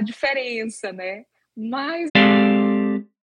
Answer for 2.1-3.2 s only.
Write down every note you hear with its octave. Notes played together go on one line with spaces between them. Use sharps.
G#3 C4 G4 A4 D5 F5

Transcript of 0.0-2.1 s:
a diferença, né? Mas,